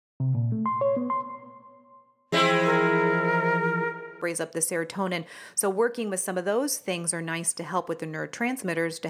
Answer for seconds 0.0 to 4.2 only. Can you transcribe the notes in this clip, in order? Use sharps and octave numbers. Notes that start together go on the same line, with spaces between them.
C3
A#2
A3
C6
C#5
B3
C6
E3 F3 G#3 C4 E4 G#4
A#4